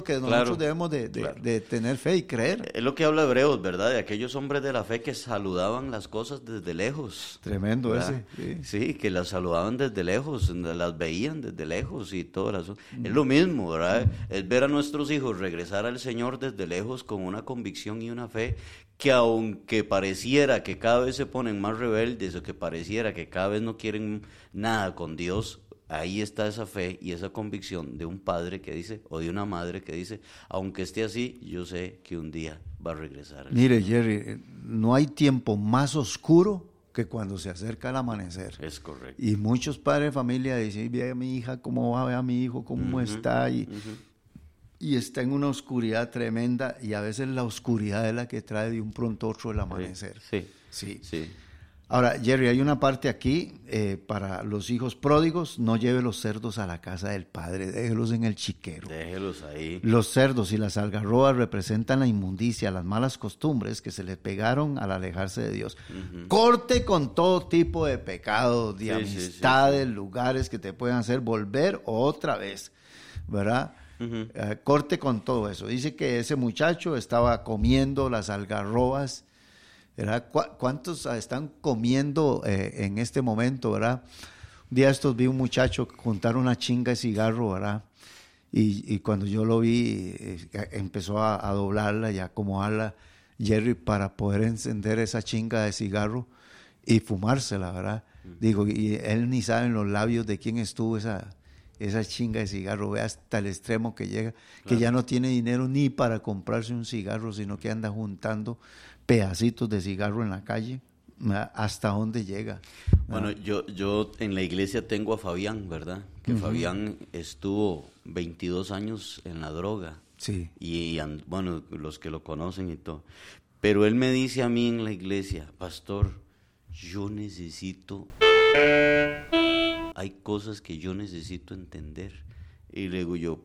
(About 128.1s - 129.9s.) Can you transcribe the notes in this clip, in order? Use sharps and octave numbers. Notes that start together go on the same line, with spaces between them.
A4
D3
E4